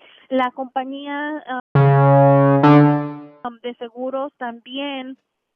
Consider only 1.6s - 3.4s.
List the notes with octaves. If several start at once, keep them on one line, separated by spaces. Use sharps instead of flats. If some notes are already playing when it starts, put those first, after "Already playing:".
C#3
D3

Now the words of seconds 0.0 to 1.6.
La compañía